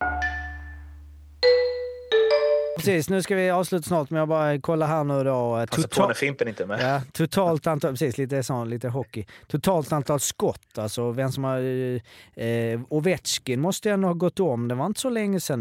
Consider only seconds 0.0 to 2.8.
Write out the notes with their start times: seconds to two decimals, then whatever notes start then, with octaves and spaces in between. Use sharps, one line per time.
0.01 D2
0.22 A6
1.43 B4
2.12 A4
2.31 D5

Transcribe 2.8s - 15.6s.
precis, nu ska vi avsluta snart, men jag bara kollar här nu då. eh, Passa på när Fimpen inte är med. Ja, totalt antal, precis lite sån, lite hockey. Totalt antal skott, alltså vem som har... Eh, eh, Ovechkin måste ändå ha gått om, det var inte så länge sedan.